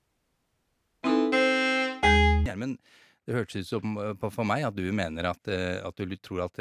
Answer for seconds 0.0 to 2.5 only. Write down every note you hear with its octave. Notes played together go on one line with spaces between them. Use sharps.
E3 C4 D#4 A4
C4 C5
D#2 G#3 G#4 G6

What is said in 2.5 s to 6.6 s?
Gjermund, det hørtes ut som eh, for meg at du mener at, eh, at du tror at